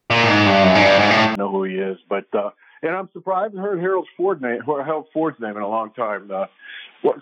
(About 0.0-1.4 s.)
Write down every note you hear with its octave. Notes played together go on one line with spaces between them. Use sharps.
A#2
A2
G#2
G2
F#2
G#2
G2
G#2
A2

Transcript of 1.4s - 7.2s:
know who he is. But uh, and I'm surprised I haven't heard Harold Ford name, Harold Ford's name in a long time. Uh, what